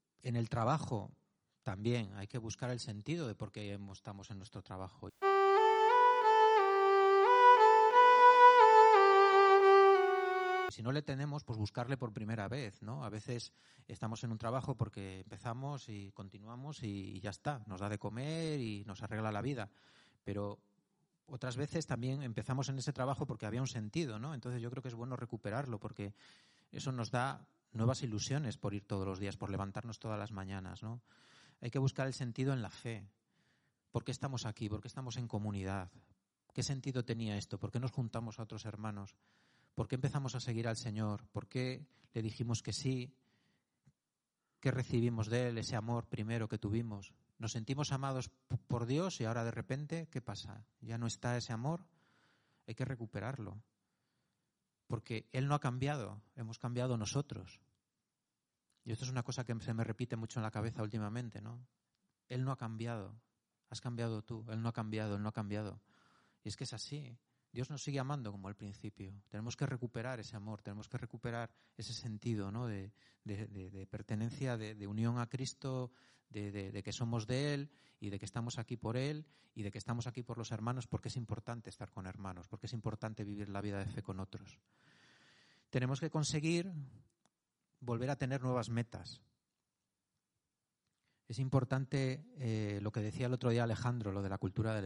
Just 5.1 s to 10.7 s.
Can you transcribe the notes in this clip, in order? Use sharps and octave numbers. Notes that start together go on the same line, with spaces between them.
G4
A4
B4
A4
G4
B4
A4
B4
A4
G4
G4
F#4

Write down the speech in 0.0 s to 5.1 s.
en el trabajo también hay que buscar el sentido de por qué estamos en nuestro trabajo.